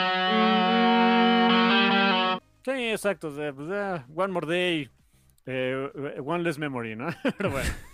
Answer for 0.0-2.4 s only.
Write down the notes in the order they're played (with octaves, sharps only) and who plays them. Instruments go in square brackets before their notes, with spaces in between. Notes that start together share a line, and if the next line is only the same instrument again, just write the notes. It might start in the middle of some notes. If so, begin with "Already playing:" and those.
Already playing: [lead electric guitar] F#3
[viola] A3
A#3
[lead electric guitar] F#3
G3
G3
F#3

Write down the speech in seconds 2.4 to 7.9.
Sí, exacto. O sea, pues, ah, one more day, eh, one less memory, ¿no? pero bueno.